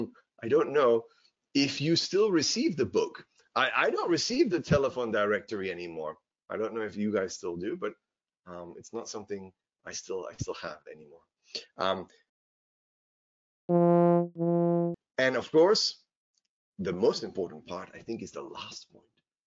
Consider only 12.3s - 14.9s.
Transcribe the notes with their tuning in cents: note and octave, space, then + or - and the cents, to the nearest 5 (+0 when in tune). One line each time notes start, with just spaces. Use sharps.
F3 -20
F3 -35